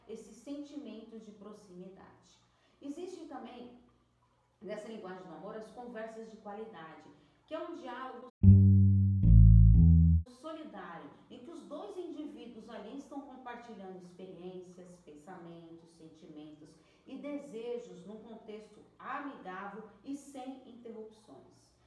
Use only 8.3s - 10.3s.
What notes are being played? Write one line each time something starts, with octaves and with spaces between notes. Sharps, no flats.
G2
A1
E2